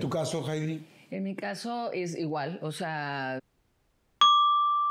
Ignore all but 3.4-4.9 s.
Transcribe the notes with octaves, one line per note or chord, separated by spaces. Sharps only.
D6